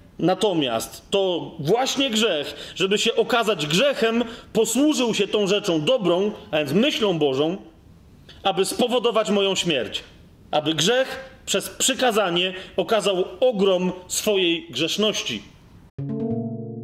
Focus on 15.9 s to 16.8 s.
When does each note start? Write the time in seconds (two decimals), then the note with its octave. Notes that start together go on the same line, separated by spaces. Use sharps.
15.99 C#3
16.09 A3
16.20 A#3
16.31 A#2